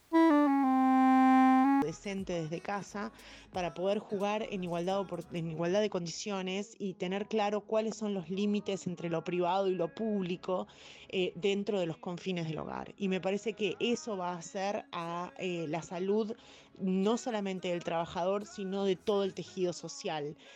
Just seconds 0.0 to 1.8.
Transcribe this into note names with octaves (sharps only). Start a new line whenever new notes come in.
E4
D4
C#4
C4
C#4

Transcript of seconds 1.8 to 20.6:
decente desde casa para poder jugar en igualdad, en igualdad de condiciones y tener claro cuáles son los límites entre lo privado y lo público eh, dentro de los confines del hogar. Y me parece que eso va a hacer a eh, la salud no solamente del trabajador, sino de todo el tejido social